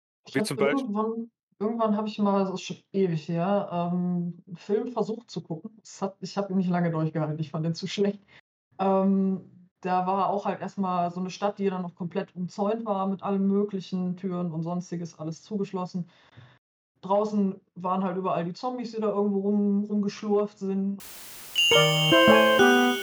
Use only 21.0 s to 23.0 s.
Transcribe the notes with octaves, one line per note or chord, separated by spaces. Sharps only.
F7 F#7
D#3 A#4 D5 C#7 G7
E4 C5
A3 C#5 G#5
B3 G4 F#6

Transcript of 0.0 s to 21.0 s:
Ich Wie zum Beispiel- irgendwann, habe ich mal, das ist schon ewig her, ähm, einen Film versucht zu gucken. Hat, ich habe ihn nicht lange durchgehalten, ich fand den zu schlecht. Ähm, da war auch halt erstmal so eine Stadt, die dann noch komplett umzäunt war mit allen möglichen Türen und sonstiges, alles zugeschlossen. Draußen waren halt überall die Zombies, die da irgendwo rum, rumgeschlurft sind.